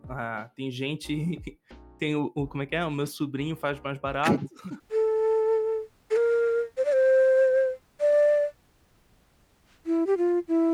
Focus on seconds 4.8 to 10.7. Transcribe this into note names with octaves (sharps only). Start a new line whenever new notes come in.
A4
A4
A#4
C5
D5
C5
D5
E4
G4
F4
E4